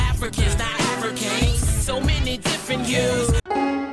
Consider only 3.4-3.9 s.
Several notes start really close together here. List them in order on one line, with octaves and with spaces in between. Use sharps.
F#4 G#4 C#4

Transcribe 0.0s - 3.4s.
Africans, not Africans. So many different hues.